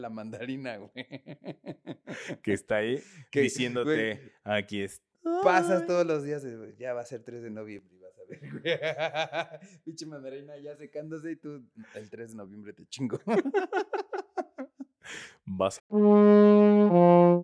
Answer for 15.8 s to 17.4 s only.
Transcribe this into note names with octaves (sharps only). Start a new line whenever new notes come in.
G#3
F3